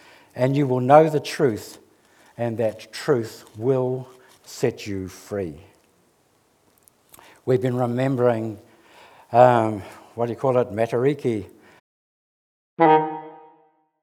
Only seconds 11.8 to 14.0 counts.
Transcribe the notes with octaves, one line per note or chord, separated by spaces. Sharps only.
E3
D#3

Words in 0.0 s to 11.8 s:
and you will know the truth, and that truth will set you free. We've been remembering, um, what do you call it, Matariki